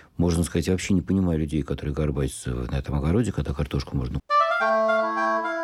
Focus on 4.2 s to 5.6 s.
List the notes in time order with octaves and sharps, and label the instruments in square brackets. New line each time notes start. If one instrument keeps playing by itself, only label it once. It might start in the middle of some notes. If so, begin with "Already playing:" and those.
[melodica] D5
E5
F5
A3 G5
F5
E4
G5
E4 F5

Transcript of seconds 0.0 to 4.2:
Можно сказать, я вообще не понимаю людей, которые горбатятся на этом огороде, когда картошку можно